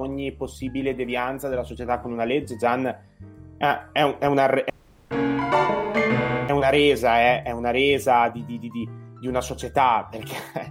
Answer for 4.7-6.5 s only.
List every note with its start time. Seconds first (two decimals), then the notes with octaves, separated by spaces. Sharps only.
5.11 C2 A#3 C#4
5.39 F5 B5
5.52 F#4 D5 F5 A5 B5
5.69 G#3
5.94 A3 D5 C7
6.10 C2 B2 B3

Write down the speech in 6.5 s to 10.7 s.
una resa, eh, è una resa di, di- di- di- una società, perché